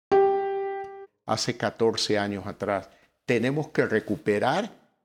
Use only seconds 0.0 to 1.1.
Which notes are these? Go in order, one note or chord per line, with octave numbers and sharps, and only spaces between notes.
G4